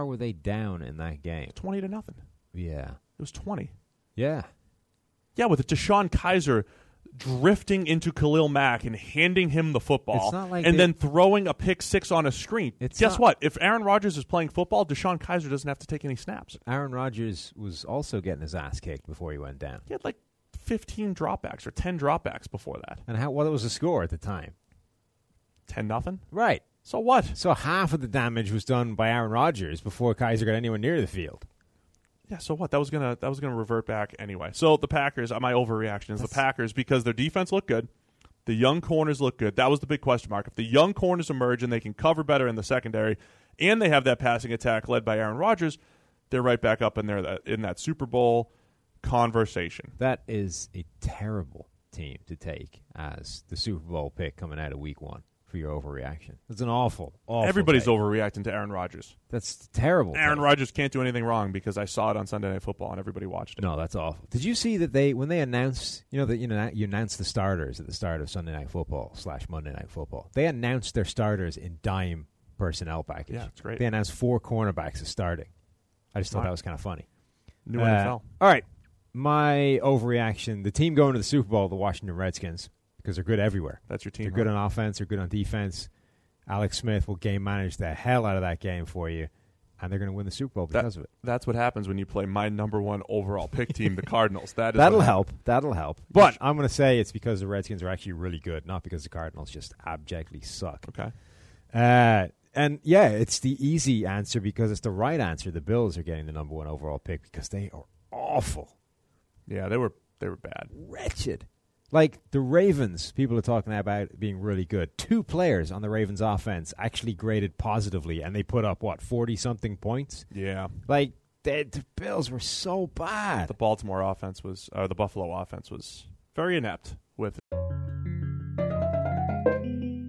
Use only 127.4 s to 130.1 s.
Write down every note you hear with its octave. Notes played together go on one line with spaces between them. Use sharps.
F2 C#5
C#3
C#3
F3
C#3
C#3
F3 D5
D#5
F2
E5
C#3 E5
F5
F3
F#5
G#3 F5
G#3 C5
B3
B3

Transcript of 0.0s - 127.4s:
were they down in that game? 20 to nothing. Yeah. It was 20. Yeah. Yeah, with the DeShone Kizer drifting into Khalil Mack and handing him the football like and they- then throwing a pick six on a screen. It's Guess not- what? If Aaron Rodgers is playing football, DeShone Kizer doesn't have to take any snaps. Aaron Rodgers was also getting his ass kicked before he went down. He had like 15 dropbacks or 10 dropbacks before that. And how what was the score at the time? 10 nothing. Right. So what? So half of the damage was done by Aaron Rodgers before Kizer got anywhere near the field. Yeah, so what? That was gonna that was gonna revert back anyway. So the Packers, my overreaction is the Packers because their defense looked good, the young corners look good. That was the big question mark. If the young corners emerge and they can cover better in the secondary, and they have that passing attack led by Aaron Rodgers, they're right back up in there that in that Super Bowl conversation. That is a terrible team to take as the Super Bowl pick coming out of Week One for your overreaction. It's an awful, awful. Everybody's take. overreacting to Aaron Rodgers. That's terrible. Aaron. Rodgers can't do anything wrong because I saw it on Sunday Night Football and everybody watched it. No, that's awful. Did you see that they when they announced you know that you know you announced the starters at the start of Sunday Night Football slash Monday Night Football? They announced their starters in dime personnel package. Yeah, it's great. They announced four cornerbacks as starting. I just thought that was kind of funny. New Uh, NFL. All right, my overreaction: the team going to the Super Bowl, the Washington Redskins, because they're good everywhere. That's your team. They're good on offense. They're good on defense. Alex Smith will game manage the hell out of that game for you, and they're going to win the Super Bowl That- because of it. That's what happens when you play my number one overall pick team, the Cardinals. That is That'll help. That'll help. But I'm going to say it's because the Redskins are actually really good, not because the Cardinals just abjectly suck. Okay. Uh, and yeah, it's the easy answer because it's the right answer. The Bills are getting the number one overall pick because they are awful, Yeah, they were they were bad. wretched. Like the Ravens, people are talking about being really good. Two players on the Ravens offense actually graded positively, and they put up what forty something points. Yeah. Like the, the Bills were so bad. The Baltimore offense was, or the Buffalo offense was very inept with